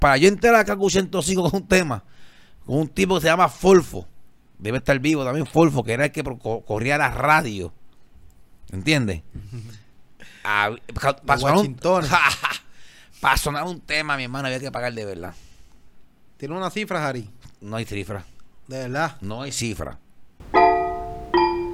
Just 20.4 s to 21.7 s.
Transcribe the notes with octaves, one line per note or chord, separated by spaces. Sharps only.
D#4 F#4 A4 F5 A5
F4 A5